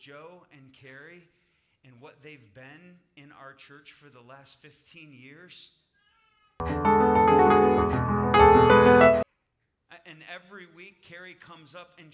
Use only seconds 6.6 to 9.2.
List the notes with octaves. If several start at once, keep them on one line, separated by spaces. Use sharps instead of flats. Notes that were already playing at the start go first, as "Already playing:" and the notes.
Already playing: E2
D3
G#3 A4
B3
E2 A4
D3 G#4
F#4
G#3 G#4
B3
E2
B2
G#3
B3
G#4
E2 A4
B2
G#3 B4
B3
E5